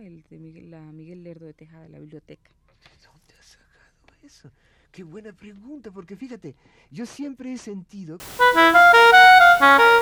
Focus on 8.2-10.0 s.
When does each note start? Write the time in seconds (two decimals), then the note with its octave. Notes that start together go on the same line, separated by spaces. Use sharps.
8.40 B4
8.56 E4
8.74 F5
8.93 A#4
9.13 F#5
9.40 F5
9.62 C#4
9.78 A#4